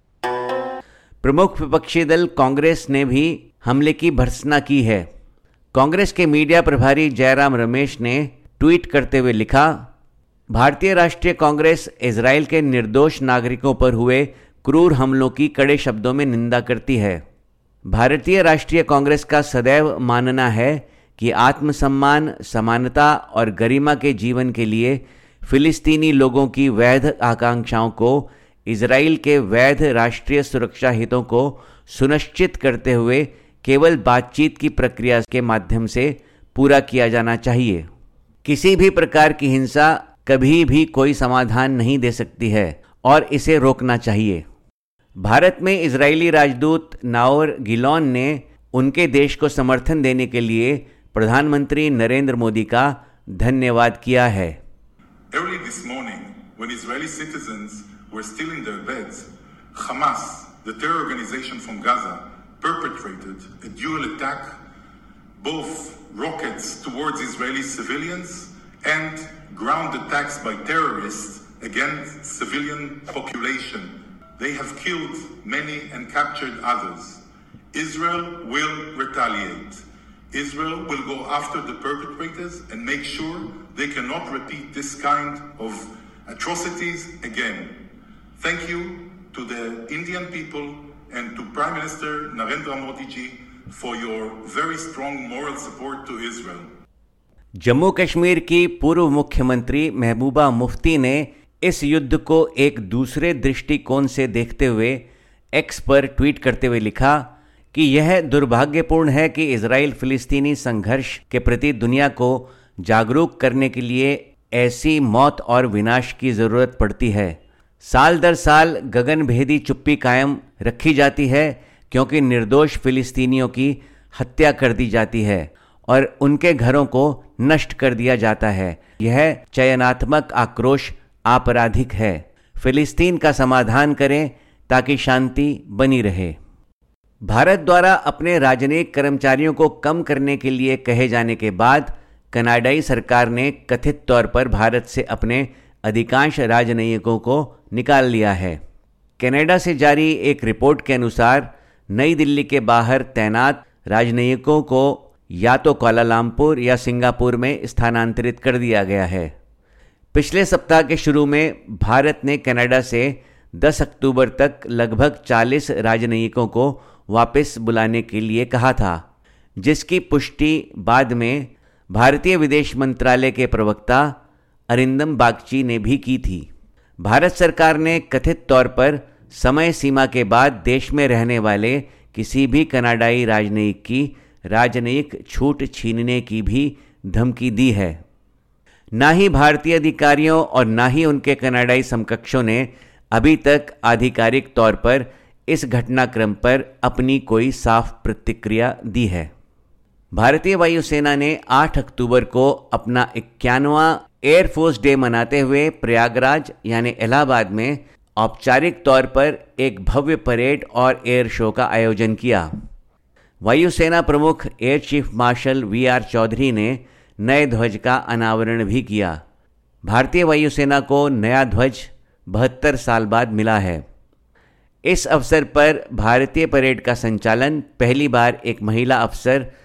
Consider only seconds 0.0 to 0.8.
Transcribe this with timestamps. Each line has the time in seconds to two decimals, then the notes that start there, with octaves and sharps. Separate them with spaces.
0.24 B2
0.49 C4